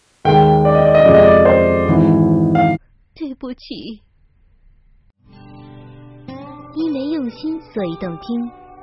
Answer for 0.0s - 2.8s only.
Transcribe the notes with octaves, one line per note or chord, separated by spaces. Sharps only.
D#2 D#3 G#3 G5
D5
D#5
D5
D#5
F2 C3 F3 G#3 D5
D#5
D5
C5
G#1 G#2 E3
F5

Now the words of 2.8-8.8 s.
对不起。因为用心，所以动听。